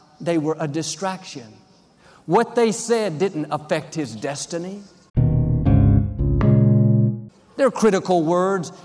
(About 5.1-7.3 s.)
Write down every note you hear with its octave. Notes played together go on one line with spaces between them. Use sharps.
D#1 B2 D#3
G#1 D2 G#2 C#3
G#1 C#2
A#2 C#3 G#3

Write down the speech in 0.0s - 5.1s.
they were a distraction. What they said didn't affect his destiny.